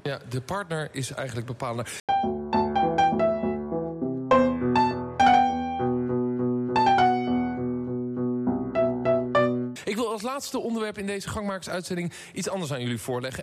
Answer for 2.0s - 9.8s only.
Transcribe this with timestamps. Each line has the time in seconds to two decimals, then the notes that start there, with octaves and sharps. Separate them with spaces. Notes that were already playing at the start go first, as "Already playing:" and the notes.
2.09 G5
2.23 D2
2.53 D2 A5
2.76 G5
2.83 E3
2.98 G5
3.12 D2
3.19 E5
3.43 D2
3.72 E3
4.02 C3
4.31 E2 C5
4.61 B2
4.76 A5
4.90 E2
5.19 E2 G5
5.26 F#5
5.33 G5
5.50 E2
5.79 B2
6.09 B2
6.39 B2
6.68 B2
6.76 A5
6.86 G5
6.97 B2 F#5
7.27 E2
7.57 B2
7.87 B2
8.17 B2
8.47 C2
8.75 B2 E5
9.05 B2 E5
9.35 B2 D5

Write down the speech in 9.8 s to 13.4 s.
Ik wil als laatste onderwerp in deze gangmakersuitzending... iets anders aan jullie voorleggen.